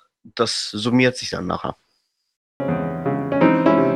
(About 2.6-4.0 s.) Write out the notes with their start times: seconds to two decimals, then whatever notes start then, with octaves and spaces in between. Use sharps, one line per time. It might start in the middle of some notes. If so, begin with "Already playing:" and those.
Already playing: C#3 C4 C#4
2.68 E2
3.06 C#3
3.32 C#4
3.41 E3 C4 D#4
3.66 C#4 E4
3.78 C3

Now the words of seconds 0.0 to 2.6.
das summiert sich dann nachher.